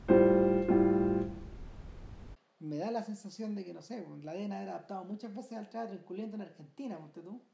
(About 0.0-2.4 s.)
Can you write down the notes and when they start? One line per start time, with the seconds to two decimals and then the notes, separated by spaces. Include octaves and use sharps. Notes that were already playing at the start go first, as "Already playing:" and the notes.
0.08 A2 G3 F4 C5
0.68 A2 G3 F4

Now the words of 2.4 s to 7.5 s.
Me da la sensación de que, no sé, la deben haber adaptado muchas veces al teatro, incluyendo en Argentina, ponte tú.